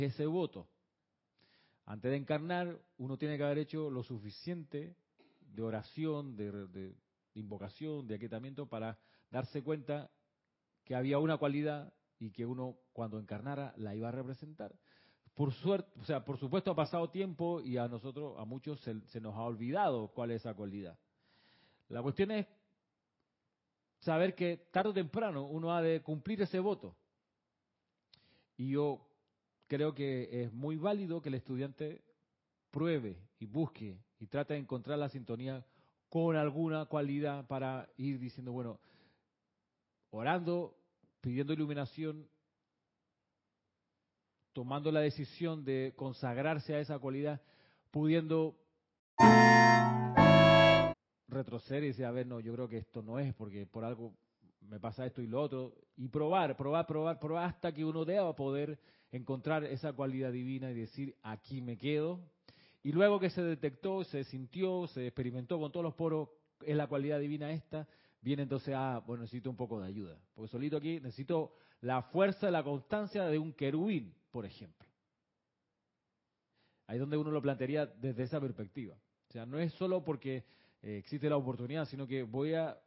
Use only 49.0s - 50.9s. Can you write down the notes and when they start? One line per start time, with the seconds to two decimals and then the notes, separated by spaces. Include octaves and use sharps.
49.20 B2 A3 F4 A#5
50.17 G#1 E4 C#5 A5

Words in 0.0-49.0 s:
ese voto. Antes de encarnar, uno tiene que haber hecho lo suficiente de oración, de, de invocación, de aquietamiento, para darse cuenta que había una cualidad y que uno cuando encarnara la iba a representar. Por suerte, o sea, por supuesto ha pasado tiempo y a nosotros, a muchos se, se nos ha olvidado cuál es esa cualidad. La cuestión es saber que tarde o temprano uno ha de cumplir ese voto. Y yo creo que es muy válido que el estudiante pruebe y busque y trate de encontrar la sintonía con alguna cualidad para ir diciendo, bueno, orando, pidiendo iluminación, tomando la decisión de consagrarse a esa cualidad, pudiendo